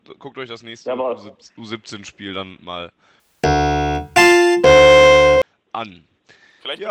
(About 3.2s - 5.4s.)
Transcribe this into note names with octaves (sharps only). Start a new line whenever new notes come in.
D2
F4 A5 C6
D2 C5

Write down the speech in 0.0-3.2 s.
Guckt euch das nächste Jawohl. U17-Spiel dann mal